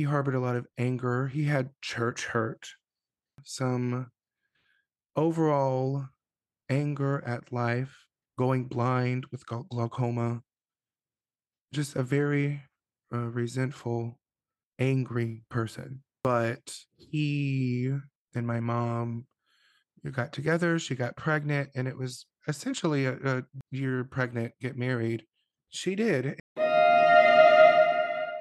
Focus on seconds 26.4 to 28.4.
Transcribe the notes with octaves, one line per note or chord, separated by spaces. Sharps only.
D#5 F5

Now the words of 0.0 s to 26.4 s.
harbored a lot of anger. He had church hurt, some overall anger at life, going blind with glaucoma, just a very uh, resentful, angry person. But he and my mom got together, she got pregnant, and it was essentially a, a year pregnant, get married. She did,